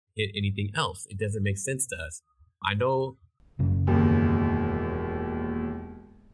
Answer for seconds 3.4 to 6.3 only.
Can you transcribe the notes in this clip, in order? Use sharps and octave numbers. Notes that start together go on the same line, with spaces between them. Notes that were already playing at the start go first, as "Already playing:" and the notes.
F#2 C#3 F#3
E1 D#2